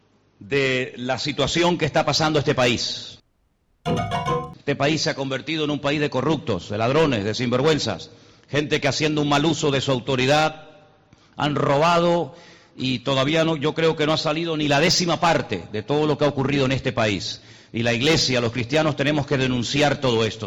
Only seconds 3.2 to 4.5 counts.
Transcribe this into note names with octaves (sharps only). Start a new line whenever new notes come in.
B1 G#2 B3 F5
D#5 F5 F#5
C#5 F5 F#5 A#5 B5
B3 E4 C5 F#5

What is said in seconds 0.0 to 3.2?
de la situación que está pasando este país.